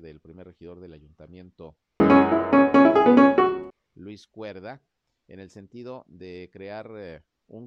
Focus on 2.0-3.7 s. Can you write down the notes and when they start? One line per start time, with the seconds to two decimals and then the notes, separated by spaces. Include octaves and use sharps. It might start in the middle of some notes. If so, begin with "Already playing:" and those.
Already playing: F#2 E3 G#3
2.10 C#4
2.32 E4
2.53 C#4
2.74 C#4
2.85 E4
2.95 G#4
3.06 B3
3.17 C#4
3.38 F#4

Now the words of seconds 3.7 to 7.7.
Luis Cuerda, en el sentido de crear eh, un